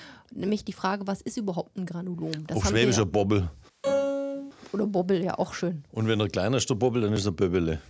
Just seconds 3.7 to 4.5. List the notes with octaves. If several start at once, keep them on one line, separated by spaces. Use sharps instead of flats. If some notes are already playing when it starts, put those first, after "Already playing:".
C#4 C#5